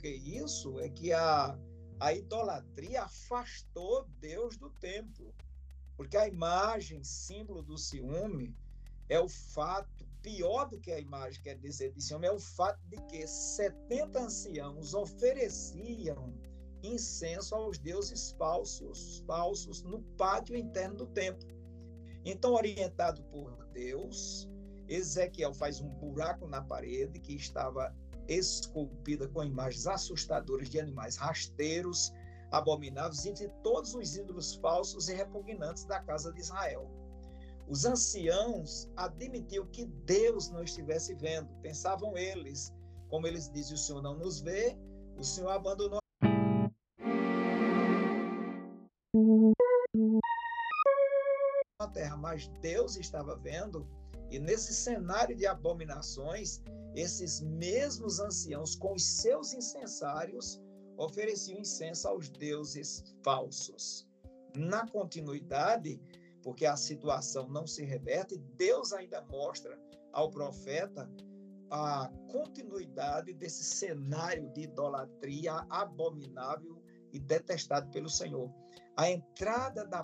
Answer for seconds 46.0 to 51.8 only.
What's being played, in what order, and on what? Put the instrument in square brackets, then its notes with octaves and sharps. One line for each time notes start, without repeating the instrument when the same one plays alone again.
[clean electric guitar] C2 A2 G3 E4 G#4
[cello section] F#3 A3 A#3 C#4 F4 G4
[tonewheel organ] A3
B4
A3
A#5
D#6
C#5